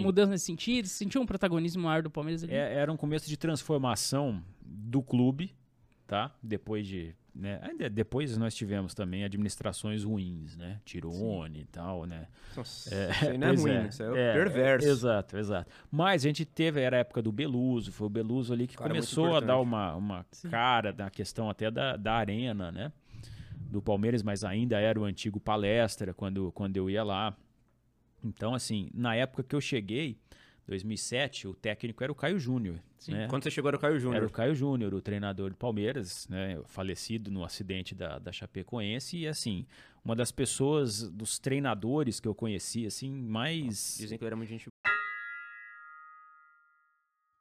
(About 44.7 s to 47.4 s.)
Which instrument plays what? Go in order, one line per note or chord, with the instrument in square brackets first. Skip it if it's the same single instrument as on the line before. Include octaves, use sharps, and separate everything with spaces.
[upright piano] D#6 F6 G#6 A#6 B6 E7